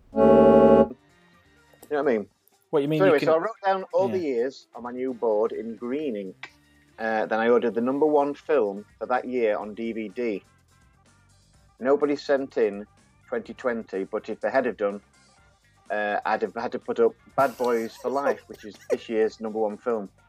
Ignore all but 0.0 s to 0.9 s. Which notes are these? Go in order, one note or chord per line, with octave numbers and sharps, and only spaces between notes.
D#2 A3 C#4